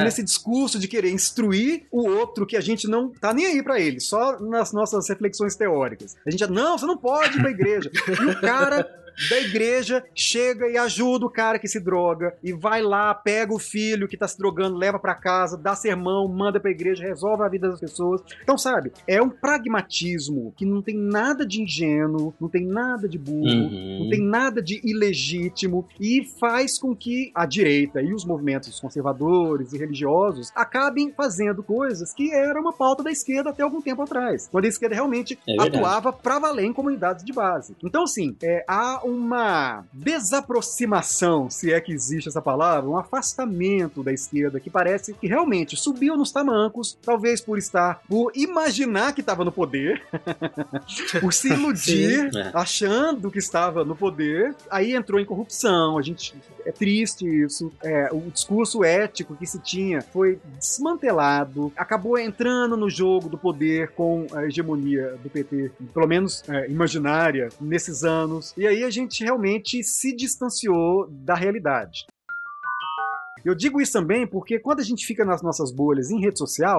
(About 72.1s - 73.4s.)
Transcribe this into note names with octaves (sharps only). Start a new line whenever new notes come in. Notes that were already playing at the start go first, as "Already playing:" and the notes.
F6
D6
B5 C6 D6 F#6
A#5 C#6 D#6 E7 F#7 G7
A4 G5 C#6 D#6 F#6
F#5 F6